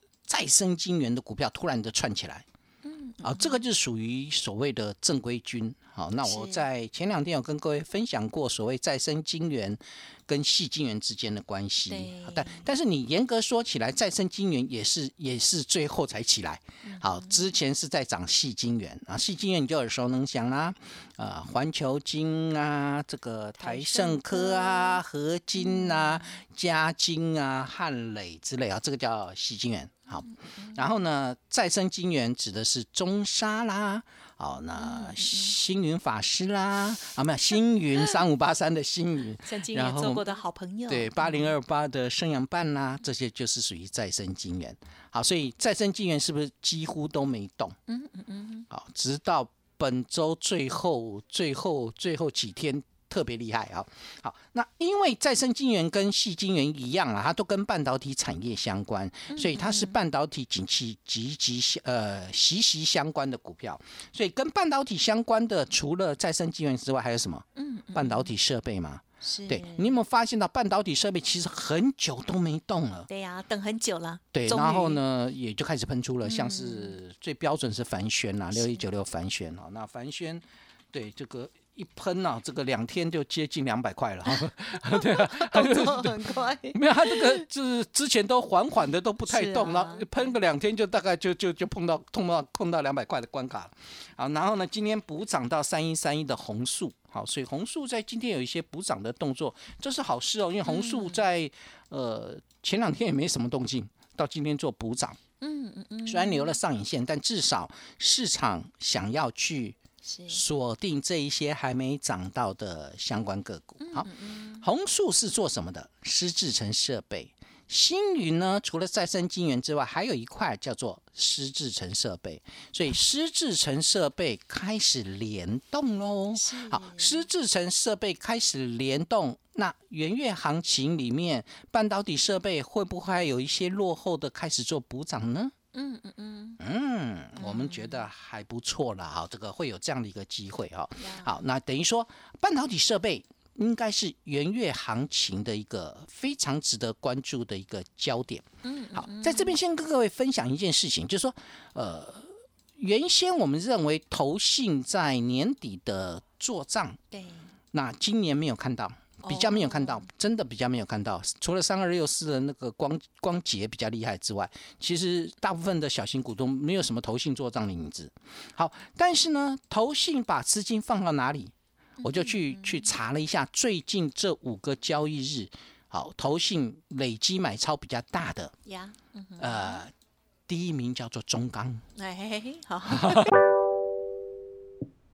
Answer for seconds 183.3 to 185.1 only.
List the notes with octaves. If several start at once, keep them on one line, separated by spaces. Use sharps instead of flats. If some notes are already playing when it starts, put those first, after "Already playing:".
G4 B4 D5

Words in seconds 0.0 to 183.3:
再生金源的股票突然的串起来。啊，这个就属于所谓的正规军。好，那我在前两天有跟各位分享过所谓再生金源跟细晶圆之间的关系。但但是你严格说起来，再生晶圆也是也是最后才起来。好，之前是在涨细晶圆啊，细晶圆你就耳熟能详啦，啊，环球晶啊，这个台盛科啊，合金啊，嘉金啊，汉磊之类啊，这个叫细晶圆。好，然后呢，再生金元指的是中沙啦。好，那星云法师啦，啊，没有 星云三五八三的星云，曾经也做过的好朋友，对，八零二八的生阳半啦，这些就是属于再生金元。好，所以再生金源是不是几乎都没动？嗯嗯嗯。好，直到本周最后、最后、最后几天。特别厉害啊！好，那因为再生晶圆跟细晶圆一样啊，它都跟半导体产业相关，所以它是半导体景气极极呃息息相关的股票。所以跟半导体相关的，除了再生晶圆之外，还有什么？嗯，半导体设备嘛。是。对，你有没有发现到半导体设备其实很久都没动了？对呀，等很久了。对，然后呢，也就开始喷出了，像是最标准是凡轩呐，六一九六凡轩哦。那凡轩，对这个。一喷呐，这个两天就接近两百块了，对啊， 动作很快。没有，它这个就是之前都缓缓的都不太动了，喷个两天就大概就就就碰到碰到碰到两百块的关卡了。好，然后呢，今天补涨到三一三一的红树，好，所以红树在今天有一些补涨的动作，这是好事哦，因为红树在呃前两天也没什么动静，到今天做补涨，嗯嗯嗯，虽然留了上影线，但至少市场想要去。锁定这一些还没涨到的相关个股。好，红树是做什么的？湿制成设备。星云呢？除了再生晶圆之外，还有一块叫做湿制成设备。所以湿制成设备开始联动喽。好，湿制成设备开始联动，那元月行情里面，半导体设备会不会有一些落后的开始做补涨呢？嗯嗯嗯嗯，我们觉得还不错了哈，这个会有这样的一个机会哈。好，那等于说半导体设备应该是元月行情的一个非常值得关注的一个焦点。嗯，好，在这边先跟各位分享一件事情，就是说，呃，原先我们认为投信在年底的做账，对，那今年没有看到。比较没有看到，真的比较没有看到。除了三二六四的那个光光捷比较厉害之外，其实大部分的小型股东没有什么投信做账的影子。好，但是呢，投信把资金放到哪里？我就去去查了一下，最近这五个交易日，好，投信累积买超比较大的呀，呃，第一名叫做中钢，哎，好，